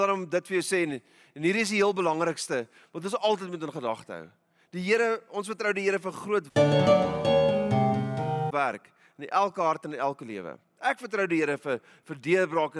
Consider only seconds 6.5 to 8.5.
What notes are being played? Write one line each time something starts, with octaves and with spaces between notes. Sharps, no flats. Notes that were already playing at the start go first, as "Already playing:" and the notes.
D3 D5
C#5
F#3
D5
D#2
D#2 C#5
G#3
C3
C3
D#3